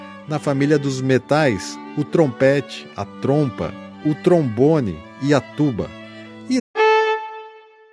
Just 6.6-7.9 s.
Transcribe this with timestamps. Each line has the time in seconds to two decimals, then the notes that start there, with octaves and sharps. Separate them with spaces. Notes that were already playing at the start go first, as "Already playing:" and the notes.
6.77 A4